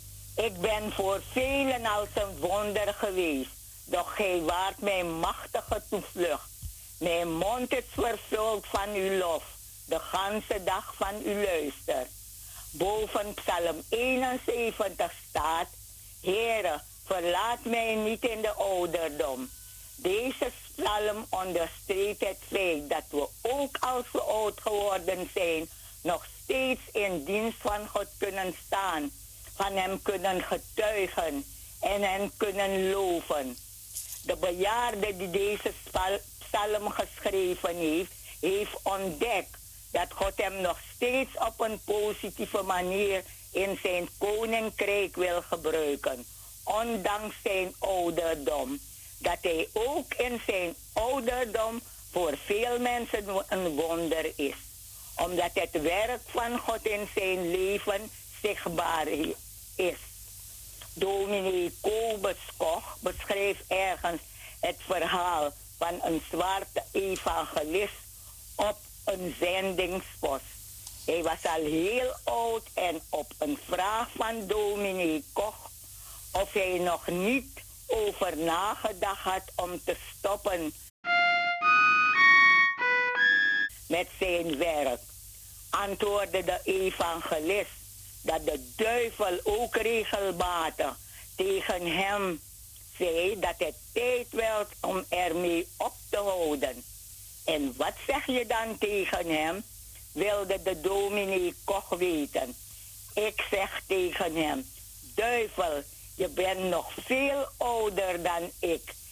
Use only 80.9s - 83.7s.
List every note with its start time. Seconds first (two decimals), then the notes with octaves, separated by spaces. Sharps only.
81.07 F5
81.63 D#6 F#6
82.16 C#6 A#6
82.79 B4
83.18 G#6 A6